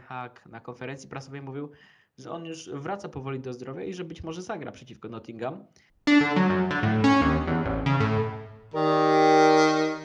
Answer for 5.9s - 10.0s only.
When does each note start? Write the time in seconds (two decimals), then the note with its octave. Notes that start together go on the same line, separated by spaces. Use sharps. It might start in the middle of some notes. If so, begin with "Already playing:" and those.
6.07 D4
6.21 D3
6.36 F#3
6.50 F#2
6.71 D3
6.83 A2
7.04 C#4
7.21 D#2
7.47 E2
7.65 A1
7.86 C#3
8.00 A2
8.74 D#3 G4 A#4 D5